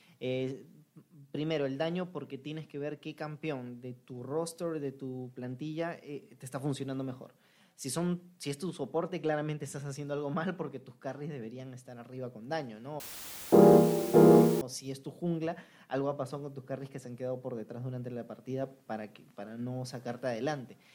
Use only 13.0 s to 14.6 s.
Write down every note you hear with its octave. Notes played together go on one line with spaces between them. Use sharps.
E3 G3 A#3 F4 G#4
E3 G3 A#3 F4 G#4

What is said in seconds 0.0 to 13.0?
eh, primero, el daño porque tienes que ver qué campeón de tu roster, de tu plantilla, eh, te está funcionando mejor. Si, son, si es tu soporte, claramente estás haciendo algo mal porque tus carries deberían estar arriba con daño, ¿no?